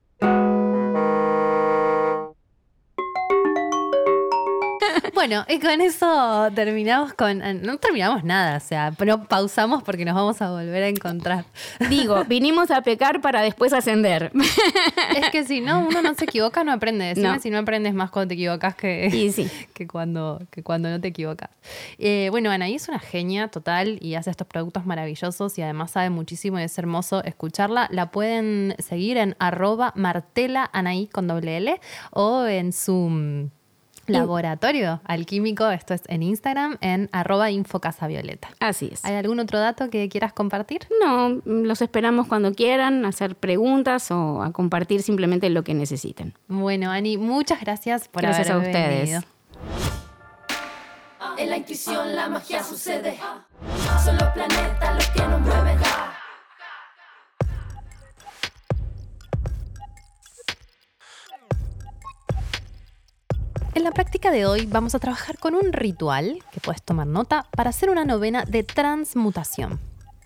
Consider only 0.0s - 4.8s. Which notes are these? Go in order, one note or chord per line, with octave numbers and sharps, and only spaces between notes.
G#3 F#4 B4
B2
D#3
F#4
F#5
G4
D#4
F5
C#6
C#5
G4
A#5
G4
G#5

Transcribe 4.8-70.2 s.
bueno, y con eso terminamos con. eh, No terminamos nada, o sea, pero pausamos porque nos vamos a volver a encontrar. Digo, vinimos a pecar para después ascender. es que si no, uno no se equivoca, no aprende. Decime No. si no aprendes más cuando te equivocas que, sí. que, cuando, que cuando no te equivocas. Eh, bueno, Anaí es una genia total y hace estos productos maravillosos y además sabe muchísimo y es hermoso escucharla. La pueden seguir en arroba martela Anaí con doble L o en su mm, laboratorio alquímico, esto es en Instagram, en arroba infocasavioleta. Así es. ¿Hay algún otro dato que quieras compartir? No, los esperamos cuando quieran, hacer preguntas o a compartir simplemente lo que necesiten. Bueno, Ani, muchas gracias por Gracias a haber ustedes. venido. En la intuición la magia sucede. Son los planetas los que nos mueven. En la práctica de hoy vamos a trabajar con un ritual que puedes tomar nota para hacer una novena de transmutación.